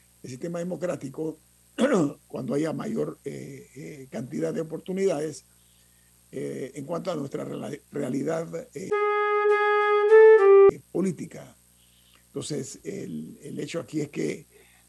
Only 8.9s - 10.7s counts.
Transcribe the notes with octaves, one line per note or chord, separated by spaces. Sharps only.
G#4
G#4
A4
G4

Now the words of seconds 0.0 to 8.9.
el sistema democrático cuando haya mayor eh, eh, cantidad de oportunidades eh, en cuanto a nuestra realidad